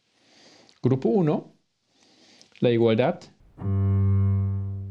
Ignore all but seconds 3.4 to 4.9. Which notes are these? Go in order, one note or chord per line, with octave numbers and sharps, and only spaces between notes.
G2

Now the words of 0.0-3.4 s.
Grupo 1. La igualdad